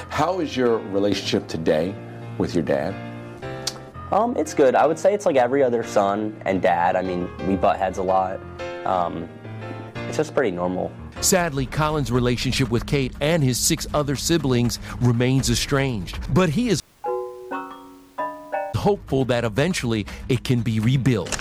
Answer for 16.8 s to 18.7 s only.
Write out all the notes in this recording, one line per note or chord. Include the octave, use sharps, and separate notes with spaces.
F#4 B4 G#5
C#4 C5 A#5 C#6 D#6 E6
D6
D4 D#5 F5 B5 D#6
C5 D5 D#5 F5 G5 A#5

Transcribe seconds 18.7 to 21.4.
hopeful that eventually it can be rebuilt.